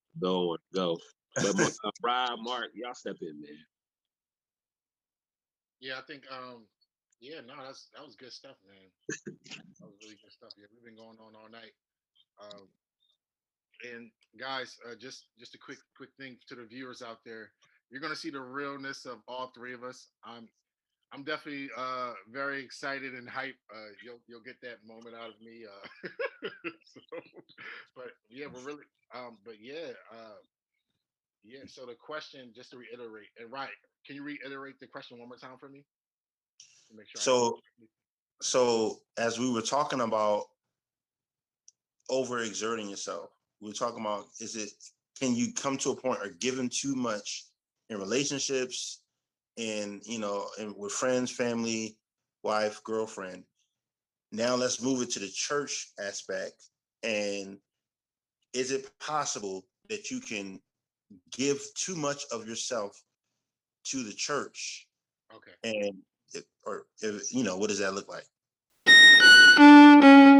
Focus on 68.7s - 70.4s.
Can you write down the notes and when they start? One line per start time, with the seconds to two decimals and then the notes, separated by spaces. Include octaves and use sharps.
68.87 A#6
69.22 F#6
69.59 D4
70.02 C#4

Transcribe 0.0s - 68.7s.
go, and go. But Mar- uh, Rob, Mark, y'all step in, man. Yeah, I think um yeah, no, that's that was good stuff, man. that was really good stuff. Yeah, we've been going on all night. Um and guys, uh, just just a quick quick thing to the viewers out there. You're gonna see the realness of all three of us. I'm I'm definitely uh very excited and hype. Uh you'll you'll get that moment out of me. Uh so, but yeah, we're really um but yeah, uh yeah, so the question just to reiterate, and right, can you reiterate the question one more time for me? To make sure I- So, so as we were talking about overexerting yourself, we were talking about is it can you come to a point or giving too much in relationships and you know and with friends, family, wife, girlfriend. Now let's move it to the church aspect. And is it possible that you can give too much of yourself to the church okay. and it, or if, you know what does that look like